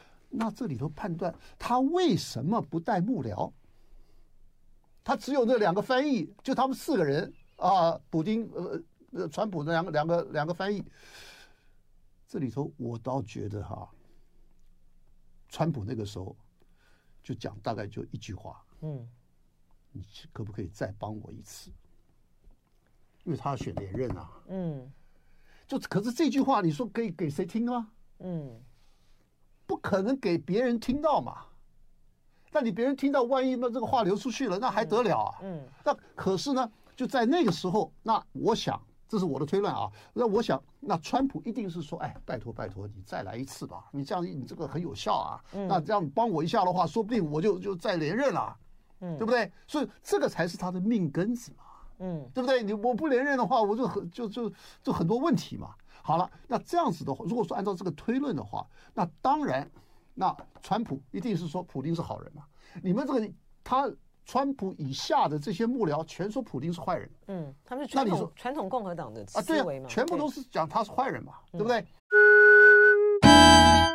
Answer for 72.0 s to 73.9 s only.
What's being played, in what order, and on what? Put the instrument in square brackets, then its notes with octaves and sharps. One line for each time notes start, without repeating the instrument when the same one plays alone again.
[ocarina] G#4 [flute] F#6
[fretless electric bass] E1 C4 D4 [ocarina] A#3 [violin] E4 G6 [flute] G#5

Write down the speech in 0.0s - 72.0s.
那这里头判断他为什么不带幕僚？他只有那两个翻译，就他们四个人。啊，普京呃呃，川普的两个两个两个翻译，这里头我倒觉得哈，川普那个时候就讲大概就一句话，嗯，你可不可以再帮我一次？因为他要选连任啊，嗯，就可是这句话你说可以给谁听啊？嗯，不可能给别人听到嘛。那你别人听到，万一那这个话流出去了，那还得了啊？嗯，那可是呢？就在那个时候，那我想，这是我的推论啊。那我想，那川普一定是说：“哎，拜托拜托，你再来一次吧。你这样，你这个很有效啊。那这样帮我一下的话，说不定我就就再连任了，嗯，对不对？所以这个才是他的命根子嘛，嗯，对不对？你我不连任的话，我就很就就就很多问题嘛。好了，那这样子的话，如果说按照这个推论的话，那当然，那川普一定是说普丁是好人嘛。你们这个他。川普以下的这些幕僚全说普京是坏人，嗯，他们是传统传统共和党的思维嘛，全部都是讲他是坏人嘛，对不对？